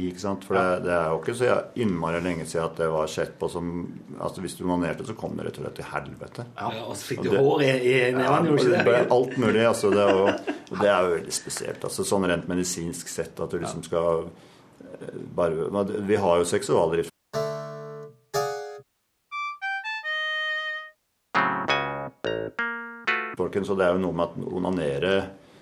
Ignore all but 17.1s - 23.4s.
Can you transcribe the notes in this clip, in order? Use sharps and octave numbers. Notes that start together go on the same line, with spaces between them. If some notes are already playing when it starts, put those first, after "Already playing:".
D3 A3
G#4 D5 F5 F#5
D6
G5
A5
D#5
A2 C#3 F#3 A3 C4
C#2 C#3 F#4 G#5
A1 A#5
A#3
A3 F4 F#4 B4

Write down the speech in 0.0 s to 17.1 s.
ikke sant? For det, det er jo ikke så innmari lenge siden at det var sett på som altså Hvis du onanerte, så kom det rett og slett til helvete. Ja. og så fikk du det- hår i, i neven, gjorde ikke det? alt mulig. altså det er, jo, det er jo veldig spesielt. altså Sånn rent medisinsk sett at du liksom skal eh, bare, Vi har jo seksualdrift,